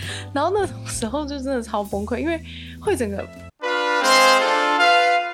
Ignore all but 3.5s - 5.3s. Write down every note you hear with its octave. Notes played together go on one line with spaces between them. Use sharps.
D4 F4 B4 F5
G#3 C4 G#4 C5 F5
D4 F4 A4
F4 B4 F5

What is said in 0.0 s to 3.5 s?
然后那种时候就真的超崩溃，因为会整个